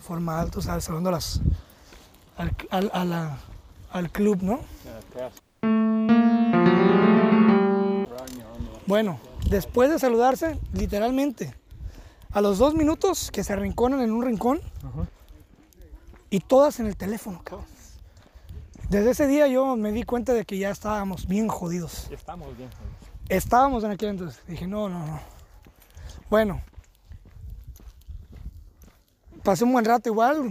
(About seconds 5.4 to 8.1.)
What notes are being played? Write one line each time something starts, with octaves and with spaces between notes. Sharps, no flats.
A3
A#3
F3
F#3
G3
G#3
A3
A3
A3
G3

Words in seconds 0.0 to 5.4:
Formal, tú sabes, saludando a las, al, al- a la- al club, ¿no?